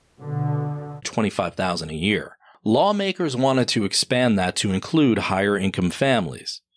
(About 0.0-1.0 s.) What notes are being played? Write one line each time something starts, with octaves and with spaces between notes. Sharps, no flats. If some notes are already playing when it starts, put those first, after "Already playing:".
B2 D3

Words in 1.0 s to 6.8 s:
25,000 a year. Lawmakers wanted to expand that to include higher income families.